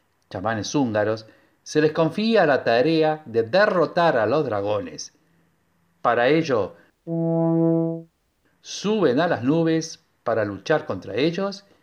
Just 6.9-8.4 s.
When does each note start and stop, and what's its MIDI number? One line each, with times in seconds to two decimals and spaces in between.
7.08 7.98 52